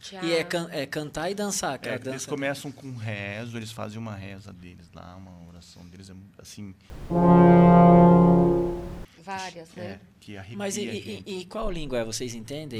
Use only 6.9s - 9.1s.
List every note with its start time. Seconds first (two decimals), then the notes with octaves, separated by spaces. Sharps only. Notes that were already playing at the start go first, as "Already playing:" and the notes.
7.11 F#2 C#3 F3